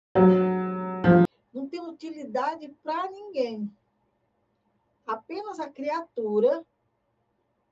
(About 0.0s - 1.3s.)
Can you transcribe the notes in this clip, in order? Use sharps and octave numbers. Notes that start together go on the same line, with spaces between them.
F#3
F3